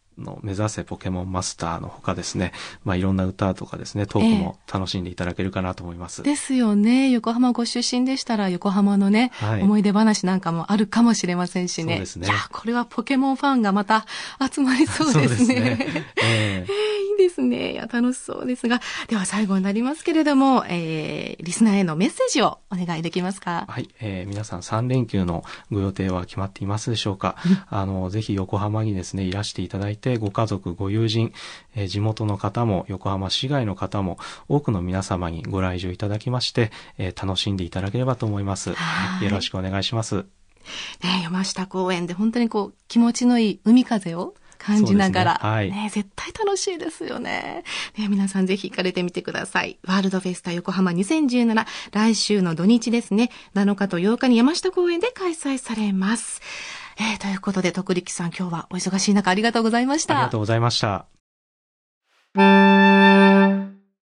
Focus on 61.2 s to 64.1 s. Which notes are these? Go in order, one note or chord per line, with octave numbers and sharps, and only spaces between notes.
G3 A5